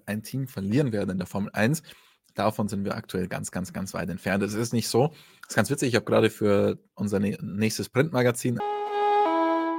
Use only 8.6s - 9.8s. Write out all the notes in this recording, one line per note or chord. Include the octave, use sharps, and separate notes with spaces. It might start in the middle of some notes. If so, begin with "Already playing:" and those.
Already playing: G#4
G#4
E4